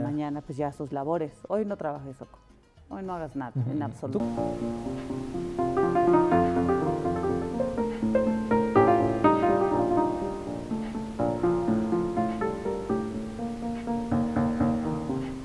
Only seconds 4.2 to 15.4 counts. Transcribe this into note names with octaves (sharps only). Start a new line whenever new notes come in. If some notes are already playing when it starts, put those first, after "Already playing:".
Already playing: A#1 A#2
A#1
A#2
C3
C3
F3
C3 F4
G4
F3
F4
F3
D#4
F2 F4
F2
G4
D#3
F4
F2 F4
A4
G4
F2
A4
A#3
C5
A3 A#4
A2
C5
A3
A2 A#4
A1 G4
F4
A1
G3 D#4
F4
G3
G4
A#1 D#4
F4
F4
G3 D#4
G3
A#1
A3
A3
A#1
F3
A2
F3
A2 F4
G3 A4
G3 A#4
A2 G4
A2
A#3
A#3
A#3
D#2
D#2
D#2
D#3
C3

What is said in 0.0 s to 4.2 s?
Ya, mañana, pues ya sus labores. Hoy no trabajes, Soco. Hoy no hagas nada, en absoluto.